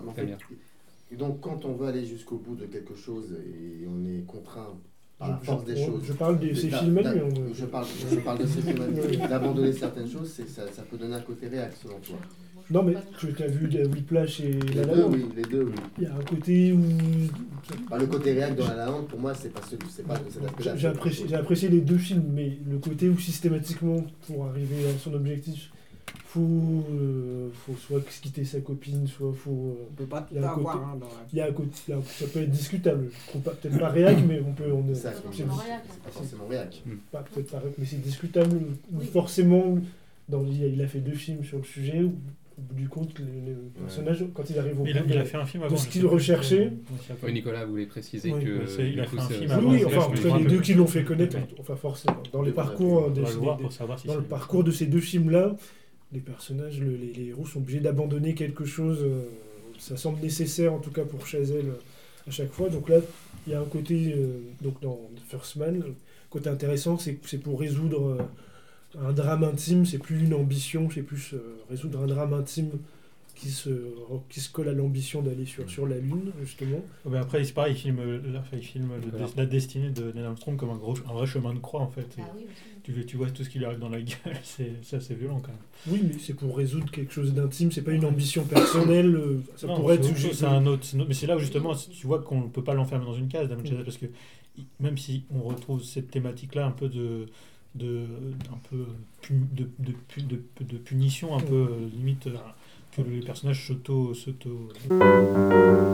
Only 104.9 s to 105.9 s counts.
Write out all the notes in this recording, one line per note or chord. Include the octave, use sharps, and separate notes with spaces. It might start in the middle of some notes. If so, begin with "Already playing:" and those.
Already playing: F#3
G2 B4
G2
G2
F#3 A#4
G2